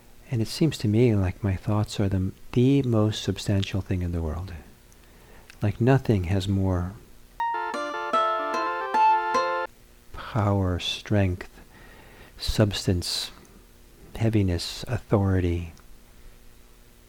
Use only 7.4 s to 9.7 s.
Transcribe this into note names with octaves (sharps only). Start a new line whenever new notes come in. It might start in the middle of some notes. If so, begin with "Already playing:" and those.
Already playing: A#5
F4 A4
D4 F4 D5
F4 A4
F4 A4 E5
D4
E4 C5
F4
G4
F4 A4 A5
C5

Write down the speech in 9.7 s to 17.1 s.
power, strength, substance, heaviness, authority